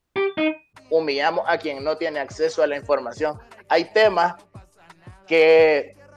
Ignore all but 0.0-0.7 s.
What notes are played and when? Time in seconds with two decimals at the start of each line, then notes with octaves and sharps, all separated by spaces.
0.16 G4
0.38 D#4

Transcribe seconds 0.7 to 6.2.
humillamos a quien no tiene acceso a la información. Hay temas que